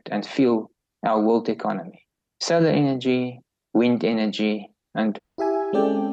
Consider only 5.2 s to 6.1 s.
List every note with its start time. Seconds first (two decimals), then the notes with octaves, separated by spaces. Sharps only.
5.38 E4 G4 E5 G#5
5.73 G#3 C4 C#4 A4 D5 G5